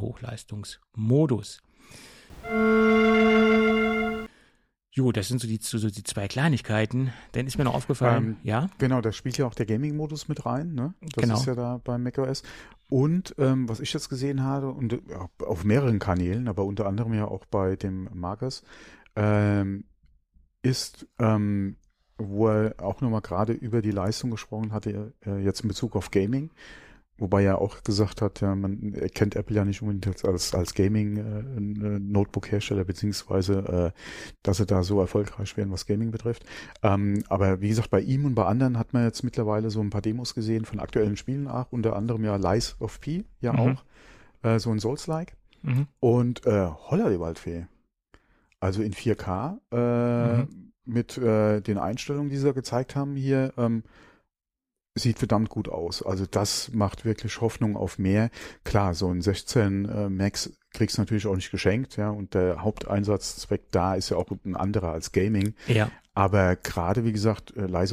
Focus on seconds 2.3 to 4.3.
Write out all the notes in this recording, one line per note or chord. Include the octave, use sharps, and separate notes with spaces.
A3 F5